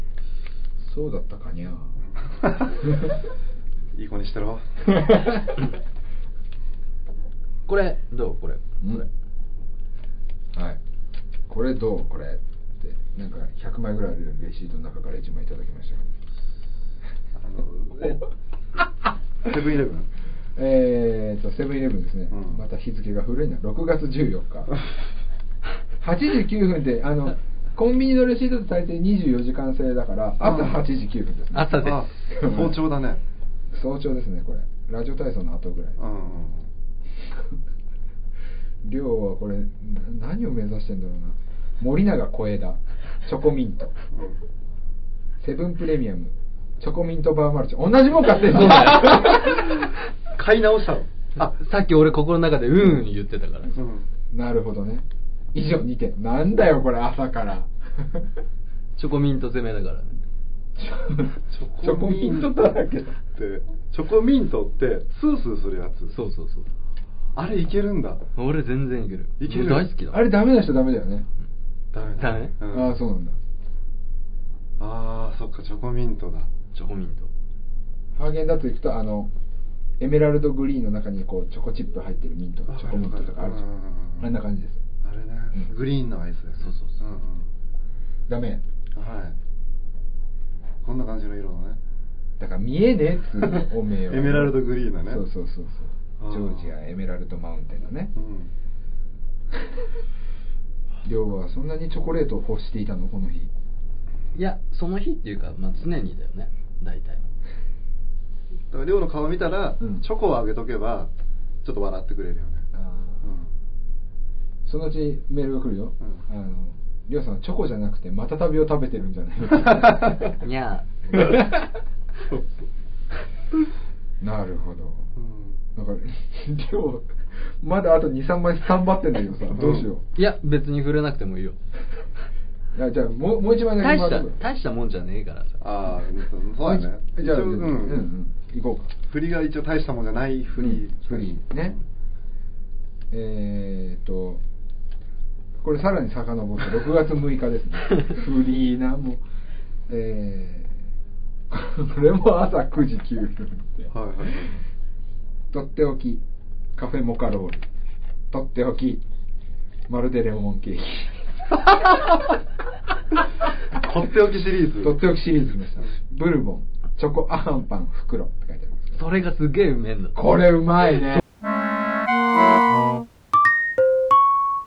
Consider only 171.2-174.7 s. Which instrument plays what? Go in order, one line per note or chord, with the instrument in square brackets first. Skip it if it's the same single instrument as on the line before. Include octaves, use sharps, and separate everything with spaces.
[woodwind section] G#3 A3 C#4
[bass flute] A#3 [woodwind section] F#5 C6
[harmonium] F#3 A3 E4 [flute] B5
[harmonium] B2
[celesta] D6
A#6
C5
C#6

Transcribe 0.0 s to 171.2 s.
そうだったかにゃいい子にしてろこれ。どう？これ。こうん。れ。はい。これどう？これ。っ てなんか100枚ぐらいあるレシートの中から1枚いただきましたけ ど。セブンイレブン。えーとセブンイレブンですね、うん。また日付が古いな6月14日。8時9分ってあの コンビニのレシートって大抵24時間制だから朝8時9分ですね。朝です。あ早朝だね。早朝ですねこれ。ラジオ体操の後ぐらい。うんうん量はこれな何を目指してんだろうな。森永小枝。チョコミント。セブンプレミアム。チョコミントバーマルチ。同じもん買ってんのそうだよ買い直したの。あさっき俺心の中でうん言ってたから。うん。なるほどね。以上2点なんだよこれ朝から。チョコミント攻めだからね。チョコミントだらけってチョコミントってスースーするやつ。そうそうそうあれいけるんだ。俺全然いける。いける？俺大好きだ。あれダメな人ダメだよね、ダメ？ダメうんああそうなんだ。ああそっかチョコミントだ。チョコミント。ハーゲンダッツ行くとあのエメラルドグリーンの中にこうチョコチップ入ってるミントわかるチョコミントとかあるじゃん。あんな感じです。あれね、うんグリーンのアイスです。ねそうそうそう。んん。ダメ。はい。こんな感じの色のね。だから見えねえっつうのおめえは。エメラルドグリーンだね。そうそうそうそうジョージアエメラルドマウンテンのね。うん。亮はそんなにチョコレートを欲していたのこの日。いやその日っていうか、まあ、常にだよね。大体。だから亮の顔見たら、うん。チョコをあげとけばちょっと笑ってくれるよね。あー。そのうちメールが来るよ、うん。あの亮さんチョコじゃなくてまたたびを食べてるんじゃないにゃなるほど。うんなんか亮 まだあと23枚スタンバってんだけどさどうしよう、いや別に触れなくてもいいよ。いやじゃあもうもう一枚だけ大した大したもんじゃねえからさ。ああそうだね。じゃあ、うん。うんうん、行こうか。振りが一応大したもんじゃない振り、フリーね。えーっと これさらに遡って6月6日ですね。フリーなもう えー、これも朝9時9分って。はいはいとっておきカフェモカロール。とっておきまるでレモンケーキ。とっておきシリーズ。とっておきシリーズ来ました。ブルボンチョコアンパン袋。って書いてありますそれがすげえうめえんだ。これうまいね。